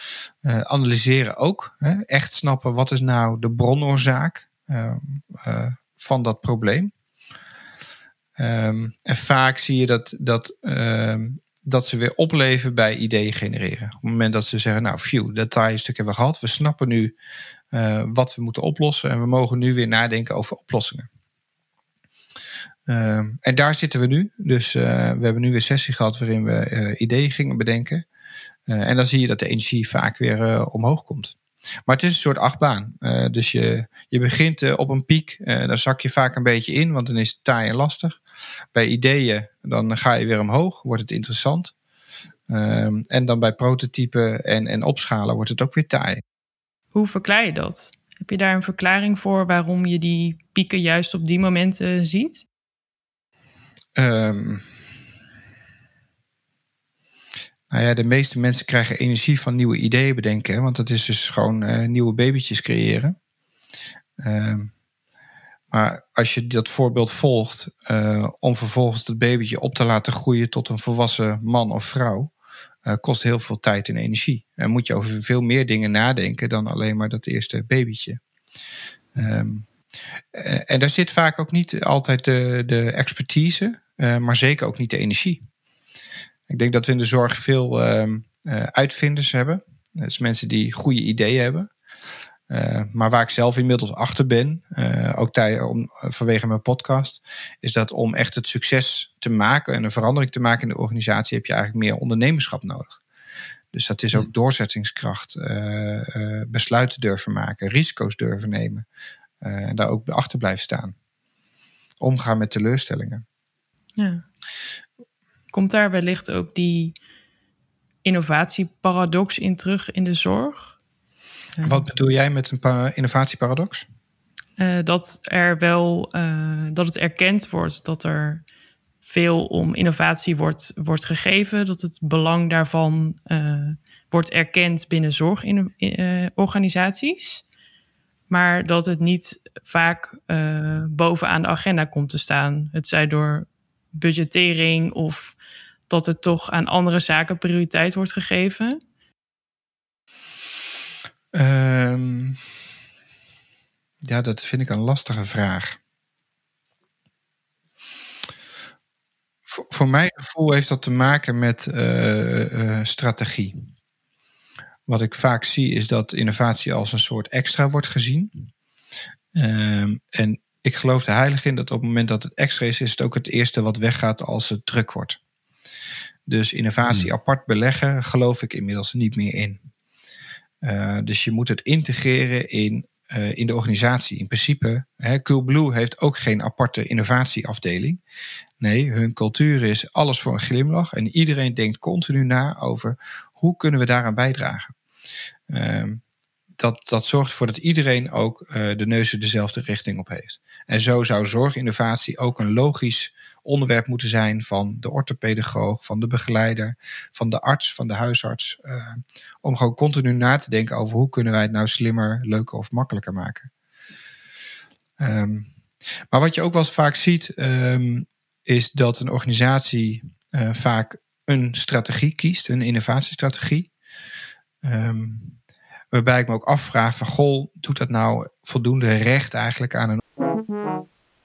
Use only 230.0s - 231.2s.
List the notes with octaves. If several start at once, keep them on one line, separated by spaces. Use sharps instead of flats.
C#3 E3 C4
A3
G#3
D#3 F#3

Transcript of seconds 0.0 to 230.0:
Uh, analyseren ook. Hè? Echt snappen wat is nou de bronoorzaak uh, uh, van dat probleem. Um, en vaak zie je dat, dat, ehm, dat ze weer opleven bij ideeën genereren. Op het moment dat ze zeggen, nou, phew, dat stuk hebben we gehad. We snappen nu wat we moeten oplossen. En we mogen nu weer nadenken over oplossingen. En daar zitten we nu. Dus we hebben nu weer een sessie gehad waarin we ideeën gingen bedenken. Uh, en dan zie je dat de energie vaak weer omhoog komt. Maar het is een soort achtbaan. dus je, je begint op een piek. dan zak je vaak een beetje in, want dan is het taai en lastig. Bij ideeën, dan ga je weer omhoog. Wordt het interessant. Ehm, en dan bij prototypen en, en opschalen wordt het ook weer taai. Hoe verklaar je dat? Heb je daar een verklaring voor waarom je die pieken juist op die momenten ziet? Um, nou ja, de meeste mensen krijgen energie van nieuwe ideeën bedenken. Want dat is dus gewoon uh, nieuwe babytjes creëren. Um, maar als je dat voorbeeld volgt, uh, om vervolgens dat babytje op te laten groeien tot een volwassen man of vrouw, uh, kost heel veel tijd en energie. En moet je over veel meer dingen nadenken dan alleen maar dat eerste babytje. Um, en daar zit vaak ook niet altijd de, de expertise. Maar zeker ook niet de energie. Ik denk dat we in de zorg veel ehm, uitvinders hebben. Dat is mensen die goede ideeën hebben. maar waar ik zelf inmiddels achter ben, ook tij, om, vanwege mijn podcast, is dat om echt het succes te maken en een verandering te maken in de organisatie, heb je eigenlijk meer ondernemerschap nodig. Dus dat is ook doorzettingskracht, uh, besluiten durven maken, risico's durven nemen. Uh, en daar ook achter blijven staan. Omgaan met teleurstellingen. Ja. Komt daar wellicht ook die innovatieparadox in terug in de zorg? Wat bedoel jij met een innovatieparadox? Uh, dat er wel dat het erkend wordt dat er veel om innovatie wordt, wordt gegeven, dat het belang daarvan uh, wordt erkend binnen zorgorganisaties. maar dat het niet vaak bovenaan de agenda komt te staan. Het zij door budgettering of dat het toch aan andere zaken prioriteit wordt gegeven? Um, ja, dat vind ik een lastige vraag. voor, mijn gevoel heeft dat te maken met uh, strategie. Wat ik vaak zie is dat innovatie als een soort extra wordt gezien. Um, en ik geloof er heilig in dat op het moment dat het extra is, is het ook het eerste wat weggaat als het druk wordt. Dus innovatie hmm. apart beleggen geloof ik inmiddels niet meer in. Uh, dus je moet het integreren in, uh, in de organisatie. In principe, hè, Coolblue heeft ook geen aparte innovatieafdeling. Nee, hun cultuur is alles voor een glimlach. En iedereen denkt continu na over hoe kunnen we daaraan bijdragen. Um, dat, dat zorgt ervoor dat iedereen ook uh, de neuzen dezelfde richting op heeft. En zo zou zorginnovatie ook een logisch onderwerp moeten zijn van de orthopedagoog, van de begeleider, van de arts, van de huisarts. Uh, om gewoon continu na te denken over hoe kunnen wij het nou slimmer, leuker of makkelijker maken. Um, maar wat je ook wel vaak ziet, um, is dat een organisatie uh, vaak een strategie kiest, een innovatiestrategie. Um, waarbij ik me ook afvraag van, goh, doet dat nou voldoende recht eigenlijk aan een